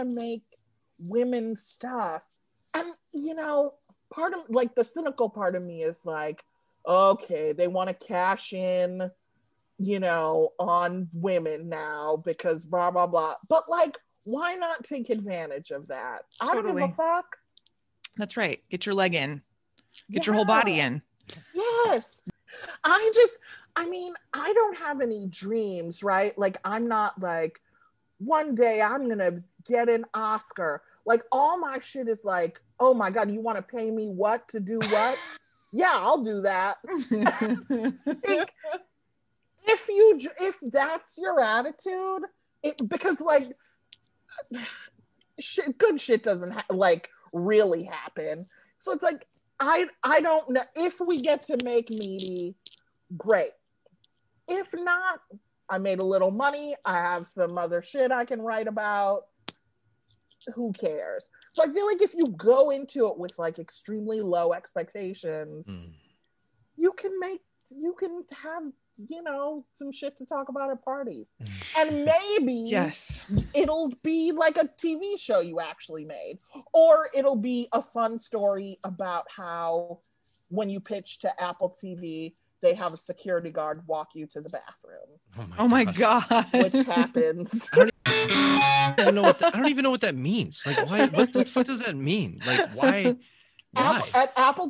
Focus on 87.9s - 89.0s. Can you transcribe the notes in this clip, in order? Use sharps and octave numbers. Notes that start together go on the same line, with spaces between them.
B2 A4
G3 C#4
C#3 G#5